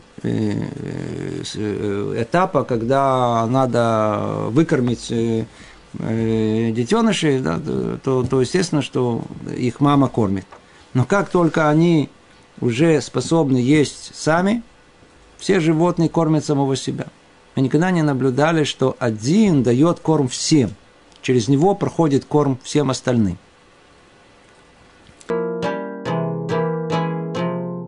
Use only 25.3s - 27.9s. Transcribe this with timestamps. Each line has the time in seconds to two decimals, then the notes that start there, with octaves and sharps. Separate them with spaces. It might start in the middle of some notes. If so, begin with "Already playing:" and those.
Already playing: F3 A#3 E4
25.62 G3 C#4 G4
26.05 C3 E3 G#3
26.49 E3 A#3 E4 G4
26.90 E3 G#3 C#4 E4 G#4
27.35 C3 F3 C4